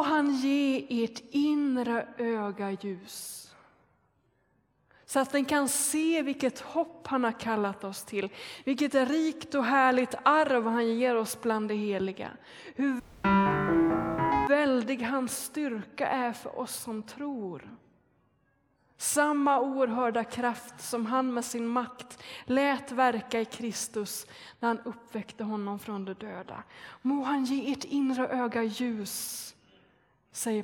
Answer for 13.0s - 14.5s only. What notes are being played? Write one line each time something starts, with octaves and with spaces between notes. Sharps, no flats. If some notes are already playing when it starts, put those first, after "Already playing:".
G3
D3
E3
A#1
C#3
G#4